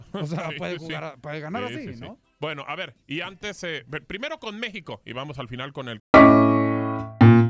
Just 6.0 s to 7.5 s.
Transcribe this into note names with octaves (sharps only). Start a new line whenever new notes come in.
A2 C#4 D#5 C#6 D6 B6
A#2